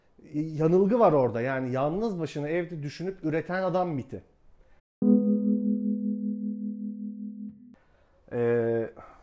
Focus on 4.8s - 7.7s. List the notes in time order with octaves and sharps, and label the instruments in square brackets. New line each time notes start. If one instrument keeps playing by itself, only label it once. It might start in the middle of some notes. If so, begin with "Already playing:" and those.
[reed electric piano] G#3 B3